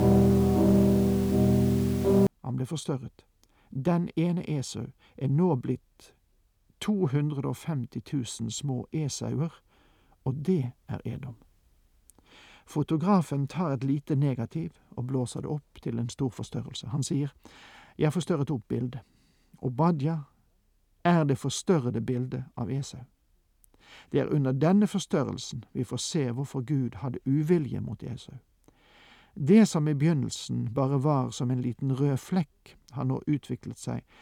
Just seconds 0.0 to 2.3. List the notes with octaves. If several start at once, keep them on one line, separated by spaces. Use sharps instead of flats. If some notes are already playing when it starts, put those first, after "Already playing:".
Already playing: E2 B2 G3
E2 B2 G3
E2 B2 G3
B2 G3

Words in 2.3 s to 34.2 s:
han ble forstørret. Den ene Esau er nå blitt 250 000 små esauer, og det er Edom. Fotografen tar et lite negativ og blåser det opp til en stor forstørrelse. Han sier, Jeg forstørret opp bildet. Og Badja er det forstørrede bildet av Esau. Det er under denne forstørrelsen vi får se hvorfor Gud hadde uvilje mot Esau. Det som i begynnelsen bare var som en liten rød flekk, har nå utviklet seg